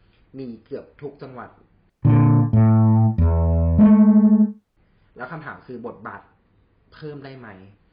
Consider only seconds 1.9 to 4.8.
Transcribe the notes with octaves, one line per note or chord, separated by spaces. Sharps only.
A#2 D3
A2
E2
G#3 A3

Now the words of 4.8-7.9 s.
แล้วคำถามคือบทบาทเพิ่มได้ไหม